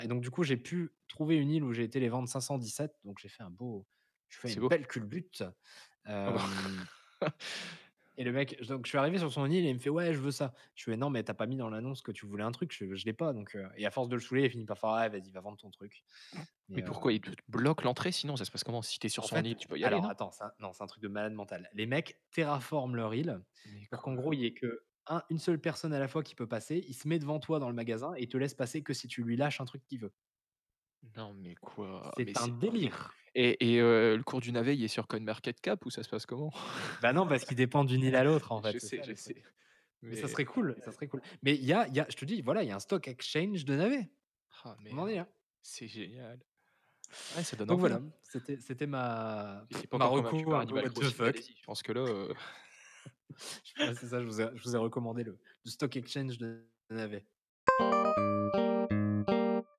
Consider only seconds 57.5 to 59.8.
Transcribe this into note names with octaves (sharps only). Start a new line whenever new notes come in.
C5
G3 A#3
D5
D#5
G#2 D5
G3 A#3
G#2
G3 A#3